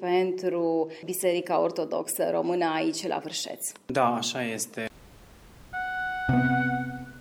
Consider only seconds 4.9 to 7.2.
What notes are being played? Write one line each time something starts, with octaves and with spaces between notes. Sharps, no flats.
F#5
C3 B3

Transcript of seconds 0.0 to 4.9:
pentru Biserica Ortodoxă Română aici la Vârșeț. Da, așa este.